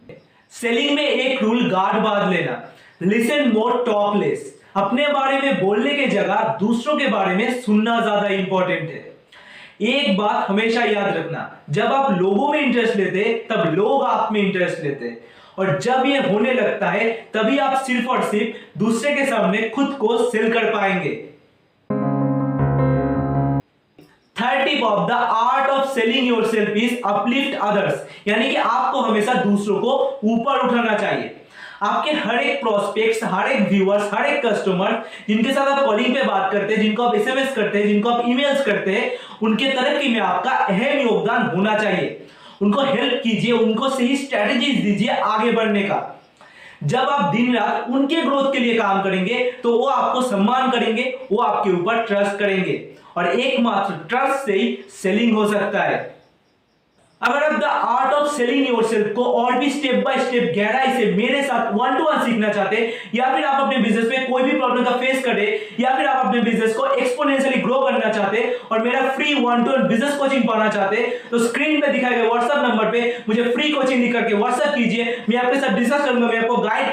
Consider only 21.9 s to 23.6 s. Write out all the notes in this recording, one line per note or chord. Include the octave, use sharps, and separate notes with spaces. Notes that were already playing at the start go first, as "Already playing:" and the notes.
Already playing: C#3 G#3 C4
C#3
C4
C4
C#2
C4
C#3
C#2
C#3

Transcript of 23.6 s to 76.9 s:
Third tip of the art of selling yourself is uplift others यानी कि आपको हमेशा दूसरों को ऊपर उठाना चाहिए। आपके हर एक प्रोस्पेक्ट हर एक व्यूअर्स हर एक कस्टमर जिनके साथ आप कॉलिंग पे बात करते हैं, जिनको आप एसएमएस करते हैं, जिनको आप ईमेल्स करते हैं, उनके तरक्की में आपका अहम योगदान होना चाहिए। उनको हेल्प कीजिए, उनको सही स्ट्रेटेजीज दीजिए आगे बढ़ने का। जब आप दिन रात उनके ग्रोथ के लिए काम करेंगे तो वो आपको सम्मान करेंगे, वो आपके ऊपर ट्रस्ट करेंगे। और एकमात्र ट्रस्ट से ही सेलिंग हो सकता है। अगर आप the art of selling yourself को और भी स्टेप बाय स्टेप गहराई से मेरे साथ वन टू वन सीखना चाहते हैं या फिर आप अपने बिज़नेस में कोई भी प्रॉब्लम का फेस करे, या फिर आप अपने बिज़नेस को एक्सपोनेंशियली ग्रो करना चाहते हैं और मेरा free one to one business coaching पाना चाहते हैं तो स्क्रीन पे दिखाए गए व्हाट्सएप नंबर पे मुझे फ्री कोचिंग लिख करके व्हाट्सएप कीजिए। मैं आपके साथ डिस्कस करूँगा, मैं आपको गाइड